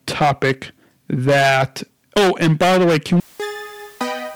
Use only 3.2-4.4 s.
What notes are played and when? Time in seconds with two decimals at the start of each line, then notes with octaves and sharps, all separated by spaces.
3.40 G#4 A6
4.01 B3 D#5 G5 B5